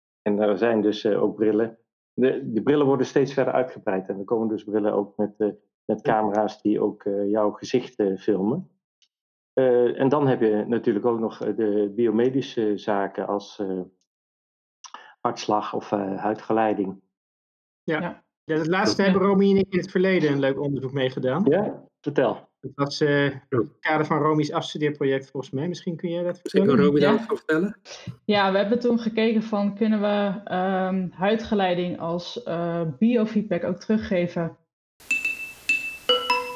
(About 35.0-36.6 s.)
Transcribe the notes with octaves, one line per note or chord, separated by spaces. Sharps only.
E7
E7
E7
B4
B5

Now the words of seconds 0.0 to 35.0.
En er zijn dus ook brillen. De, de brillen worden steeds verder uitgebreid. En er komen dus brillen ook met, met camera's die ook jouw gezicht filmen. en dan heb je natuurlijk ook nog de biomedische zaken als hartslag of uh, huidgeleiding. Ja. ja. laatste hebben Romy en ik in het verleden een leuk onderzoek mee gedaan. Ja, vertel. Dat was uh, het kader van Romy's afstudeerproject volgens mij. Misschien kun je dat vertellen? Kan Romy ja. vertellen? Ja, we hebben toen gekeken van kunnen we um, huidgeleiding als uh, biofeedback ook teruggeven